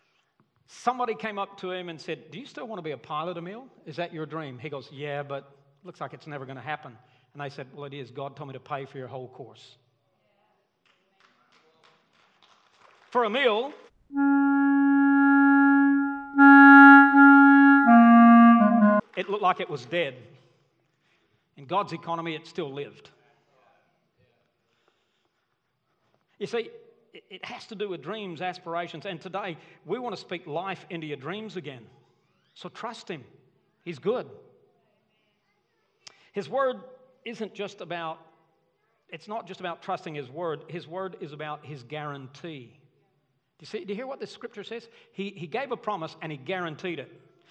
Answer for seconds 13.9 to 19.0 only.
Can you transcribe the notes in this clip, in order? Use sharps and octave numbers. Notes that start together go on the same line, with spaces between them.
C#4
C#4
C#4
A#3
G#3
A#3
G#3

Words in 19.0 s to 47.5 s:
it looked like it was dead. In God's economy, it still lived. You see, it has to do with dreams, aspirations, and today we want to speak life into your dreams again. So trust Him, He's good. His word isn't just about, it's not just about trusting his word, his word is about his guarantee. Do you, see, do you hear what this scripture says? He, he gave a promise and he guaranteed it.